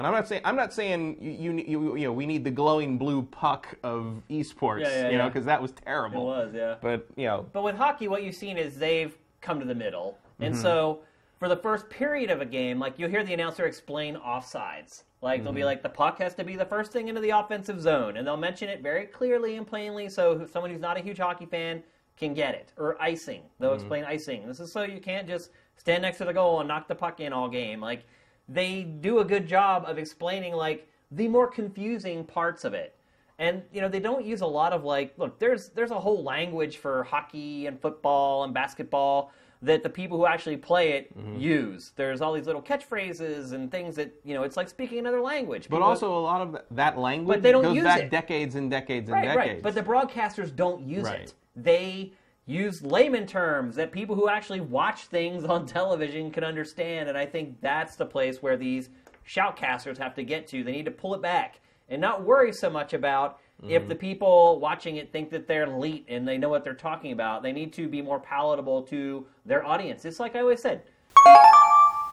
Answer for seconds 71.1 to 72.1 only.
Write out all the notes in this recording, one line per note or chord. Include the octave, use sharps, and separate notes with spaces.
C#6
F5
G#5
A5
D6